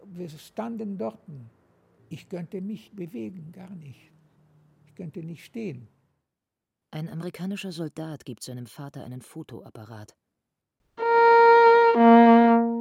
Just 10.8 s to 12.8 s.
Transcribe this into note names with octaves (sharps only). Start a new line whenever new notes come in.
A#4
A#3